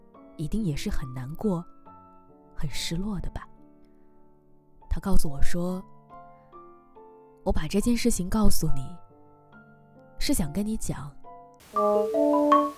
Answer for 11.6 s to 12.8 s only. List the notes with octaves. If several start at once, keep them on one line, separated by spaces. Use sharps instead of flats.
G#3 D6
A4
D4 E5
B5
C#6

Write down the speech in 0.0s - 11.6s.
一定也是很难过。很失落的吧？他告诉我说：“我把这件事情告诉你，是想跟你讲，